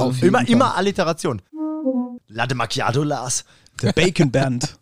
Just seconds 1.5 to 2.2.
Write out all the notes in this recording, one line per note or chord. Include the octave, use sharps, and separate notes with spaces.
D#4
C4
B3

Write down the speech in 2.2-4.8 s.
Latte Macchiato Lars. Der Bacon Band.